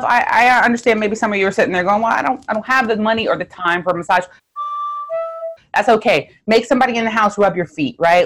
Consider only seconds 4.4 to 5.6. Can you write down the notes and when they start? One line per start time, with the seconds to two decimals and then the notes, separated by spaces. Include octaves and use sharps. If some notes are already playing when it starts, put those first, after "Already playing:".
4.56 D6
5.09 E5